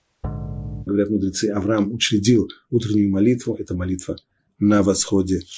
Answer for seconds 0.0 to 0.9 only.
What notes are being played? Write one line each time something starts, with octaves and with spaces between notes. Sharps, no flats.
A#1 G#2 D3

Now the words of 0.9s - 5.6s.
говорят мудрецы, Авраам учредил утреннюю молитву, это молитва на восходе